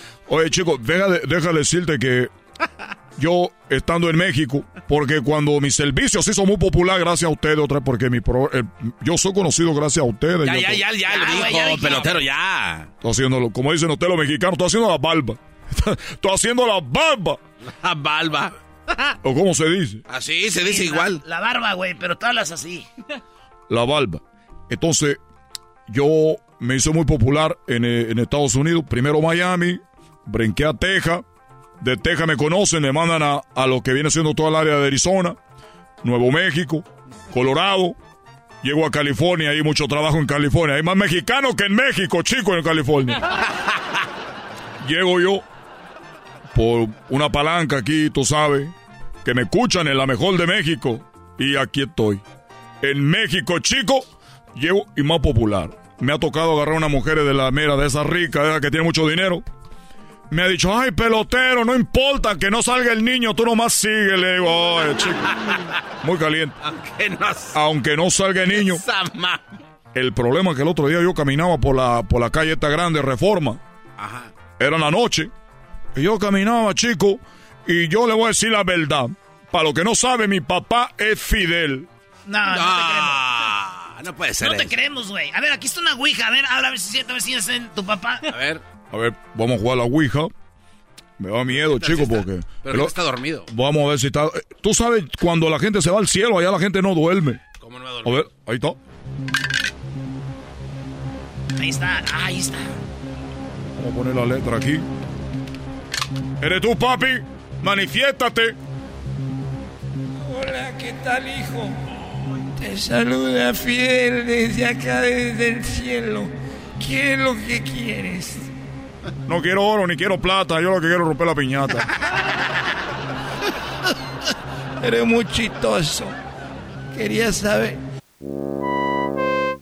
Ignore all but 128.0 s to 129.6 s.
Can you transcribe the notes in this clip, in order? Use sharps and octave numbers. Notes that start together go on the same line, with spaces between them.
C#2
B5
C5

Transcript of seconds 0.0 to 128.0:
Oye, chicos, deja, de- deja de decirte que yo, estando en México, porque cuando mi servicio se hizo muy popular gracias a ustedes, otra vez, porque mi pro- el- yo soy conocido gracias a ustedes. Ya, ya, to- ya, ya, lo dijo, ya pelotero, ya. Estoy haciéndolo, como dicen ustedes los mexicanos, estoy haciendo la barba. Estoy haciendo la barba. La barba. ¿O cómo se dice? Así se dice la- igual. La, barba, güey, pero tú hablas así. La barba. Entonces, yo me hice muy popular en, eh, en Estados Unidos. Primero Miami, brinqué a Texas. De Texas me conocen, me mandan a, a lo que viene siendo toda el área de Arizona, Nuevo México, Colorado. Llego a California, hay mucho trabajo en California. Hay más mexicanos que en México, chicos, en California. Llego yo por una palanca aquí, tú sabes, que me escuchan en la mejor de México. Y aquí estoy. En México, chico, llego y más popular. Me ha tocado agarrar una mujer de la mera, de esa rica, de esa que tiene mucho dinero. Me ha dicho, ay, pelotero, no importa que no salga el niño, tú nomás sigue. Le digo, chico. Muy caliente. Aunque no Aunque no salga el niño. El problema es que el otro día yo caminaba por la, por la calle esta grande, Reforma. Ajá. Era la noche. Yo caminaba, chico, y yo le voy a decir la verdad. Para lo que no sabe, mi papá es Fidel. No, no, te creemos. Ah, no puede ser No te eso. creemos, güey. A ver, aquí está una ouija. A ver, habla a ver si es cierto, a ver si es en tu papá. A ver. A ver, vamos a jugar a la Ouija. Me da miedo, chico, está- porque... Pero pero- no está dormido. Vamos a ver si está... Tú sabes, cuando la gente se va al cielo, allá la gente no duerme. ¿Cómo no va a A dormir? ver, ahí está. Ahí está, ah, ahí está. Vamos a poner la letra aquí. ¿Eres tú, papi? Manifiéstate. Hola, ¿qué tal, hijo? Te saluda Fidel desde acá, desde el cielo. ¿Qué es lo que quieres? No quiero oro ni quiero plata, yo lo que quiero es romper la piñata. Eres muy chistoso. Quería saber,